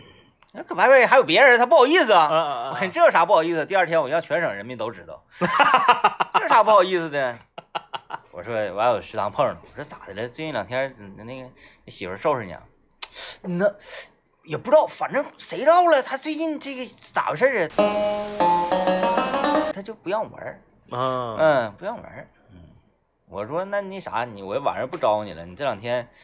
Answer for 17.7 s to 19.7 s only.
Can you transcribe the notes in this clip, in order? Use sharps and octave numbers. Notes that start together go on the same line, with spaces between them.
G#3
F3
F#3
F#3
A#3
C4
C#4
D4
D#4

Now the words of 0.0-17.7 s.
那可外边还有别人，他不好意思啊。我说这有啥不好意思？第二天我让全省人民都知道，这有啥不好意思的？我说完我还有食堂碰上了，我说咋的了？最近两天嗯那个你媳妇儿收拾你啊？那也不知道，反正谁知道了？他最近这个咋回事啊？